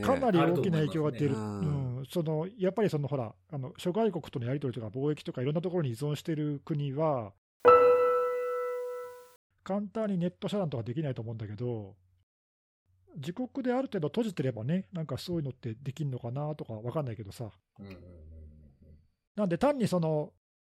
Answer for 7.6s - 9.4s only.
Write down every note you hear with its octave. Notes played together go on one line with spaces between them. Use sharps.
B4 E6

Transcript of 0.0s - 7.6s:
かなり大きな影響が出る。あるねうん、そのやっぱりそのほら、あの諸外国とのやり取りとか貿易とかいろんなところに依存している国は、